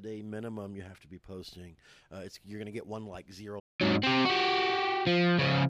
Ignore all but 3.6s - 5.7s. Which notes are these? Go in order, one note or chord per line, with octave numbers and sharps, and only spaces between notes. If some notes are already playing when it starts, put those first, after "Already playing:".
G#2 F#3
C4 G4
F#4 G4
F3
C#3 F3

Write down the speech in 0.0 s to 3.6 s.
day minimum. You have to be posting. Uh, it's you're gonna get one like, zero